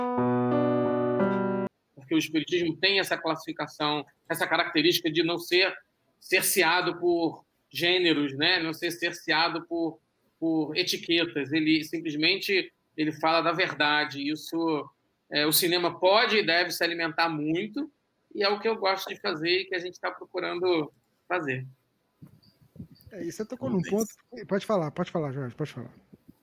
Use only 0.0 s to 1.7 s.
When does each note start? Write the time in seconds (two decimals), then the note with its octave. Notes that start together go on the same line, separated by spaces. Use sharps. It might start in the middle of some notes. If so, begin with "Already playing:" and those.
Already playing: B3
0.18 B2
0.51 D4
0.85 B2
1.19 G3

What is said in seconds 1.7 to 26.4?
porque o espiritismo tem essa classificação, essa característica de não ser cerceado por gêneros, né? Não ser cerceado por, por etiquetas. Ele simplesmente ele fala da verdade. Isso é, o cinema pode e deve se alimentar muito, e é o que eu gosto de fazer e que a gente está procurando fazer. É, e você tocou num ponto. Pode falar, pode falar, Jorge, pode falar.